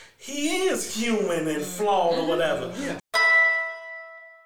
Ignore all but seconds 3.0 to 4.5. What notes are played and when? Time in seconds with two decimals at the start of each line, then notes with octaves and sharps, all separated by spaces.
3.14 E5 B5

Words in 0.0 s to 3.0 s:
He is human and flawed or mm-hmm. whatever.